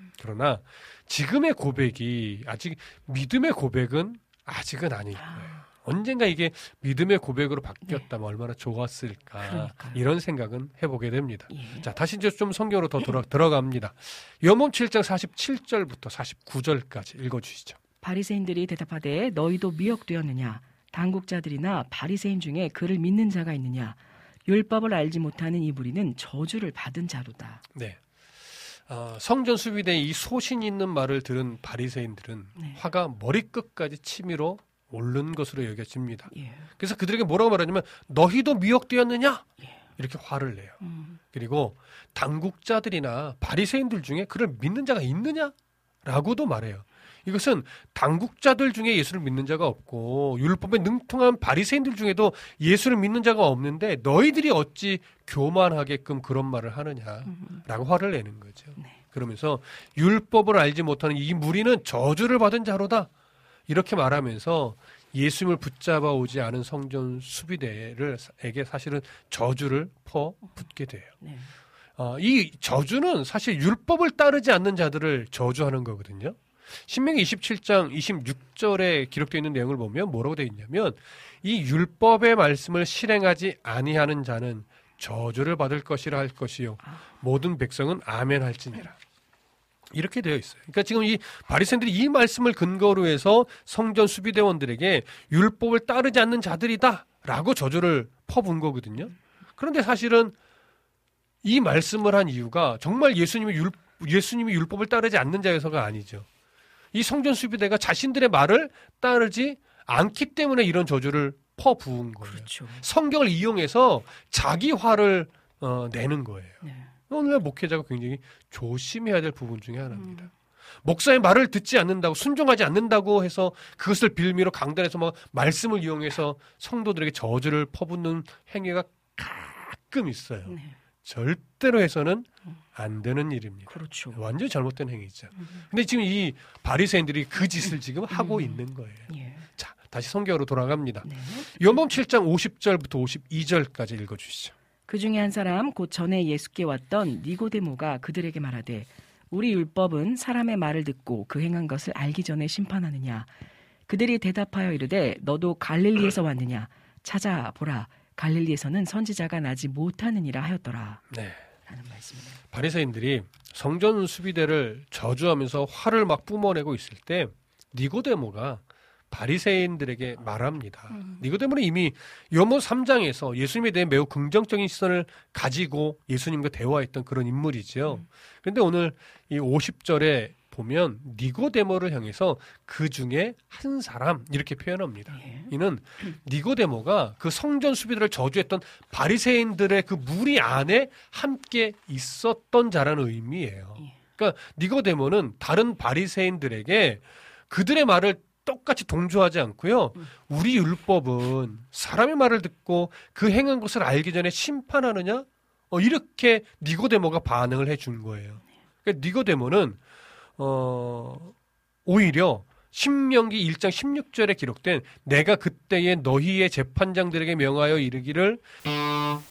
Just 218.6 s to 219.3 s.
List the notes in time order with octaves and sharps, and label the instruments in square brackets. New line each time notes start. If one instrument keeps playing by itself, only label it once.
[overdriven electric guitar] D3